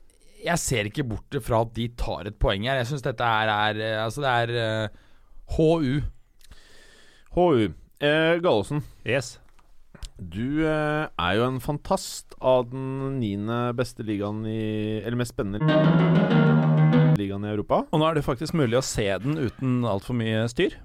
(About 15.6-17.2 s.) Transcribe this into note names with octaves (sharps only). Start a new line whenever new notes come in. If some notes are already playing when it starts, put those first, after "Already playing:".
Already playing: D#3
F#2 D#4
E3 C#4
F#2 F#3
F#2 G#3
D#3 A#3
D#2
D#2
D#3
D#3 B3